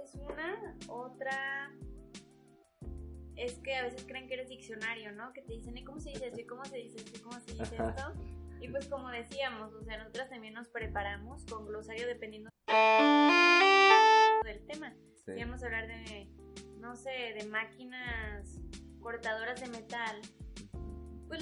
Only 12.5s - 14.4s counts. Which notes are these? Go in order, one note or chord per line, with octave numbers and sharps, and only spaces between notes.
A3
D4
F4
G4
A4